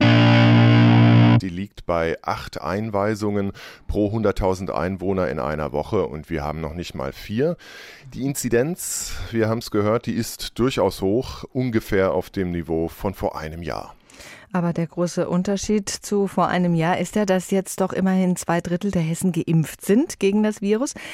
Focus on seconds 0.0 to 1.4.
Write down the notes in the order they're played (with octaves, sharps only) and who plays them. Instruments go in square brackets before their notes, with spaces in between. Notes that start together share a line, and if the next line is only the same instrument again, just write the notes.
[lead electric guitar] A#2 D4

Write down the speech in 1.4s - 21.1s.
Die liegt bei acht Einweisungen pro 100.000 Einwohner in einer Woche und wir haben noch nicht mal vier. Die Inzidenz, wir haben es gehört, die ist durchaus hoch, ungefähr auf dem Niveau von vor einem Jahr. Aber der große Unterschied zu vor einem Jahr ist ja, dass jetzt doch immerhin zwei Drittel der Hessen geimpft sind gegen das Virus.